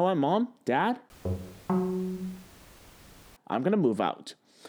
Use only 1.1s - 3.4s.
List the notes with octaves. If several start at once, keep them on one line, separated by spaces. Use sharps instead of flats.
F#2
F#3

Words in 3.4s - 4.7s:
I'm gonna move out.